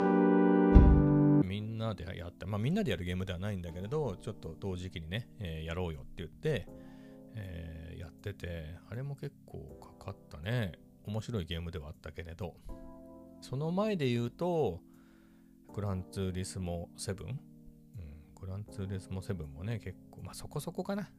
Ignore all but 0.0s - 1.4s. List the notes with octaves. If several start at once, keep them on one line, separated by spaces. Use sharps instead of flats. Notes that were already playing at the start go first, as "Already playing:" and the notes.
Already playing: F#3 A#3 D4 G4 B4
D3 E3 G3 B3 D4